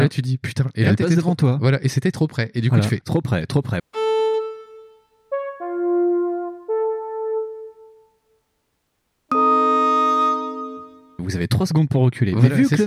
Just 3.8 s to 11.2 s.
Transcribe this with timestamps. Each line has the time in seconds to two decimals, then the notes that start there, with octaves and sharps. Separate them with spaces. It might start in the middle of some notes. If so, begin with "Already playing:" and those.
3.93 A4
5.32 C#5
5.60 F4
6.68 A4
9.32 C4 D#4 A4 D#6